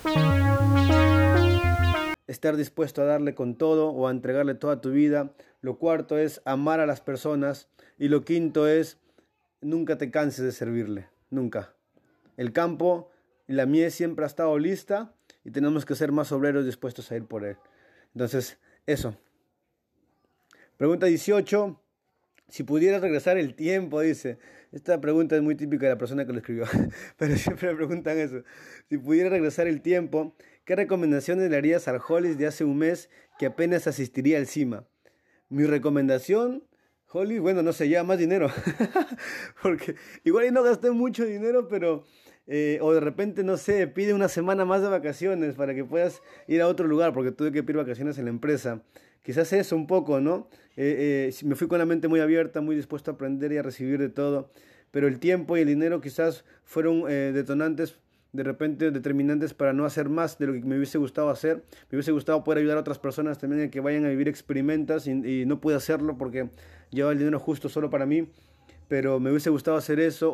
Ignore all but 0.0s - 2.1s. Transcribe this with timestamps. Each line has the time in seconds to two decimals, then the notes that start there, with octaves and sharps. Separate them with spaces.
0.05 D#4
0.15 D#3 C#4
0.31 F#2
0.46 G#2
0.60 G#2
0.75 F#2 C#4
0.89 F2 D#4
1.04 F#2
1.34 F4
1.48 F4
1.64 F2
1.79 F2 F4
1.93 D#4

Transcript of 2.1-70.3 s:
estar dispuesto a darle con todo o a entregarle toda tu vida. Lo cuarto es amar a las personas. Y lo quinto es, nunca te canses de servirle. Nunca. El campo y la mies siempre ha estado lista y tenemos que ser más obreros dispuestos a ir por él. Entonces, eso. Pregunta 18. Si pudieras regresar el tiempo, dice. Esta pregunta es muy típica de la persona que lo escribió, pero siempre me preguntan eso. Si pudieras regresar el tiempo, ¿qué recomendaciones le harías al Hollis de hace un mes que apenas asistiría al CIMA? Mi recomendación, Hollis, bueno, no sé, ya más dinero. Porque igual y no gasté mucho dinero, pero eh, o de repente, no sé, pide una semana más de vacaciones para que puedas ir a otro lugar, porque tuve que pedir vacaciones en la empresa. Quizás eso un poco, ¿no? Eh, eh, me fui con la mente muy abierta, muy dispuesto a aprender y a recibir de todo, pero el tiempo y el dinero quizás fueron detonantes de repente determinantes para no hacer más de lo que me hubiese gustado hacer. Me hubiese gustado poder ayudar a otras personas también a que vayan a vivir experimentas y, no pude hacerlo porque llevaba el dinero justo solo para mí pero me hubiese gustado hacer eso